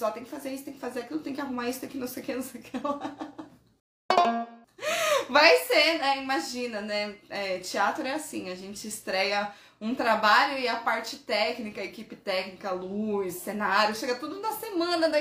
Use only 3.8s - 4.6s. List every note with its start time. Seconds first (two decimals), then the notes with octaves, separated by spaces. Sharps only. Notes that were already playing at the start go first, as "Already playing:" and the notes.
4.10 F#4
4.17 F4
4.25 A#3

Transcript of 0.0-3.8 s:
Ó, tem que fazer isso, tem que fazer aquilo, tem que arrumar isso, tem que não sei o que, não sei o que lá.